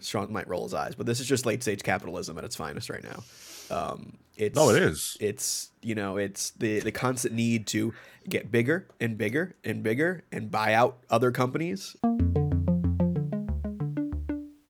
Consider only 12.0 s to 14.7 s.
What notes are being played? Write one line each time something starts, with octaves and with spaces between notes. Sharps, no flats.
A#3
F2
D3
F2
F3
F2
F3
D3
G#3
D2
G#3
D3
D4
D2
D4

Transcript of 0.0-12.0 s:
Sean might roll his eyes, but this is just late stage capitalism at its finest right now. Um, it's No, it is. it's you know it's the the constant need to get bigger and bigger and bigger and buy out other companies.